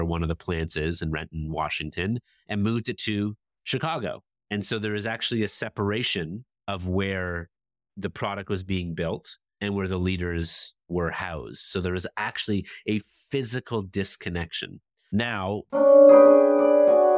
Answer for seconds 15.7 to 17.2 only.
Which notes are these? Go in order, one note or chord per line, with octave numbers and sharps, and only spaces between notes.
C#4 D4
G#4 B4 G5
D4
D5
F#4 G#5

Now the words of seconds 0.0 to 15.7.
one of the plants is in Renton, Washington, and moved it to Chicago. And so there is actually a separation of where the product was being built and where the leaders were housed. So there was actually a physical disconnection. Now,